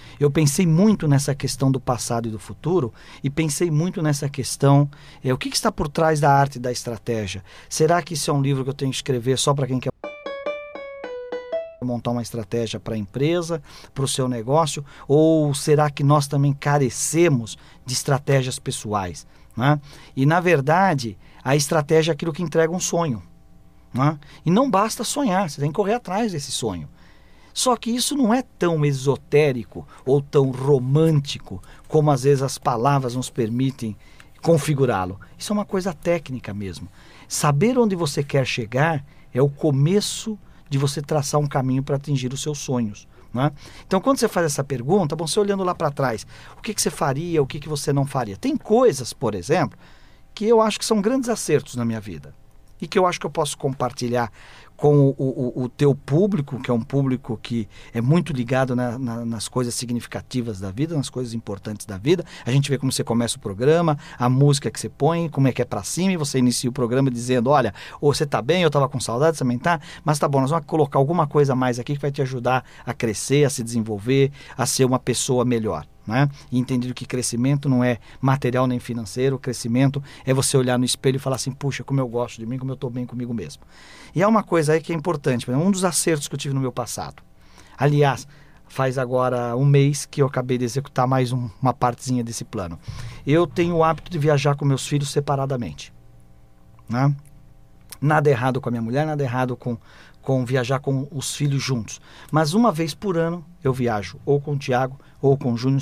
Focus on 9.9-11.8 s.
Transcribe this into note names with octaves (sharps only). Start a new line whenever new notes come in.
D5
C#5
D5
C#5
B4
B4
E5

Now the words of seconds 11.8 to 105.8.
montar uma estratégia para a empresa, para o seu negócio? Ou será que nós também carecemos de estratégias pessoais? Né? E na verdade, a estratégia é aquilo que entrega um sonho. Né? E não basta sonhar, você tem que correr atrás desse sonho. Só que isso não é tão esotérico ou tão romântico como às vezes as palavras nos permitem configurá-lo. Isso é uma coisa técnica mesmo. Saber onde você quer chegar é o começo de você traçar um caminho para atingir os seus sonhos. Né? Então, quando você faz essa pergunta, bom, você olhando lá para trás, o que, que você faria, o que, que você não faria? Tem coisas, por exemplo, que eu acho que são grandes acertos na minha vida e que eu acho que eu posso compartilhar com o, o, o teu público, que é um público que é muito ligado na, na, nas coisas significativas da vida, nas coisas importantes da vida. A gente vê como você começa o programa, a música que você põe, como é que é para cima, e você inicia o programa dizendo: Olha, você tá bem, eu tava com saudade, também tá, mas tá bom, nós vamos colocar alguma coisa a mais aqui que vai te ajudar a crescer, a se desenvolver, a ser uma pessoa melhor. Né? E entender que crescimento não é material nem financeiro, crescimento é você olhar no espelho e falar assim, puxa, como eu gosto de mim, como eu estou bem comigo mesmo. E há uma coisa aí que é importante, um dos acertos que eu tive no meu passado. Aliás, faz agora um mês que eu acabei de executar mais um, uma partezinha desse plano. Eu tenho o hábito de viajar com meus filhos separadamente. Né? Nada errado com a minha mulher, nada errado com, com viajar com os filhos juntos. Mas uma vez por ano eu viajo, ou com o Tiago, ou com o Júnior,